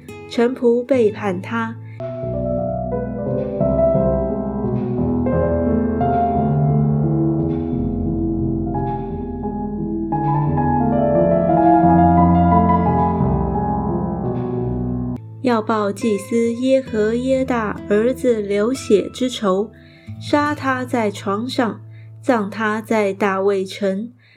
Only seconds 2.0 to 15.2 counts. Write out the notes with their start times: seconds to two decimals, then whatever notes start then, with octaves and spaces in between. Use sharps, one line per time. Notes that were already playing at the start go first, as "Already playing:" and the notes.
Already playing: B2 E5
2.23 B1
2.34 D5
2.46 E5
2.57 B1 F5
2.92 G#3 B4
3.18 D5
3.26 C3 C5
3.43 D5
3.60 C2 E5
3.78 E5
3.95 C2 C5
4.29 G#3
4.64 B2
4.98 E2
5.26 C5
5.32 E2 D5
5.67 A3
6.01 C3 F5
6.35 D2
6.69 A3
7.03 E3
7.38 E2
7.72 F1
8.05 E3
8.40 C3
8.66 F5
8.74 C3 G#5
9.08 E2
9.43 G#3 G#5
9.78 E3
10.12 D3 G#5
10.27 B5
10.35 A5
10.47 E2
10.57 G#5
10.80 A3 F5
10.92 D5
10.98 E5
11.14 F3 D5
11.31 E5
11.49 E3 F5
11.57 G#5
11.66 F5
11.74 G#5
11.82 F2 F5
11.90 G#5
11.98 F5
12.17 F2 B5
12.35 F5
12.51 A3 B5
12.69 B5
12.86 C3 G#5
13.20 C2
13.55 G#3 G#5
13.89 F3
14.23 B2
14.57 B1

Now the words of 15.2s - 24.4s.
要报祭司耶和耶大儿子流血之仇，杀他在床上。葬他在大卫城，